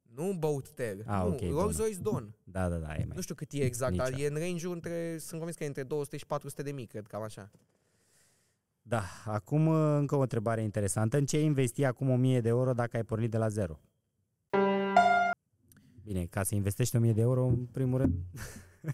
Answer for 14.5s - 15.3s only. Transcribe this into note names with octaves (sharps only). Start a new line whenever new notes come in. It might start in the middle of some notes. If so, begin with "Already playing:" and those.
G3
F5